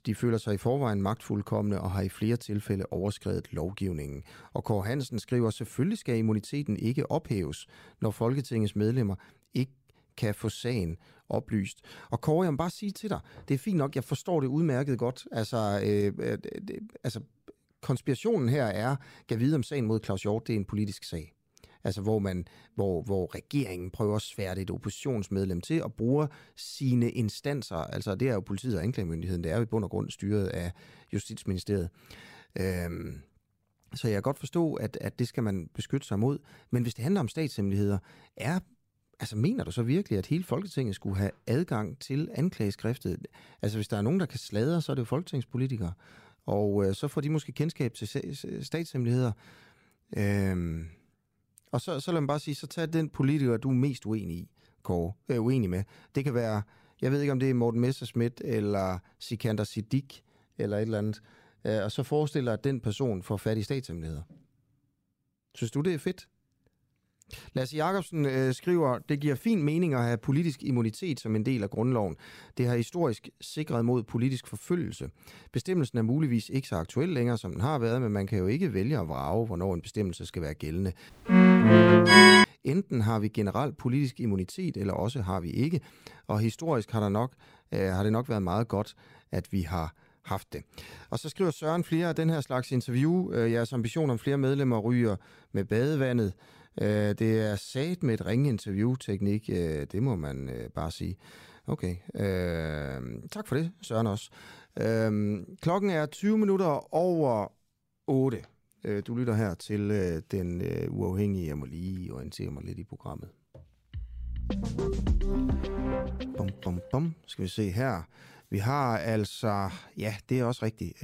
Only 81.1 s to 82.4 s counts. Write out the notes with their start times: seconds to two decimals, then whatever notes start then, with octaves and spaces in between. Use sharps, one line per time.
81.26 F#3 A#3
81.64 A2 F3
82.07 G#3 F#4 B5 C#6 G#6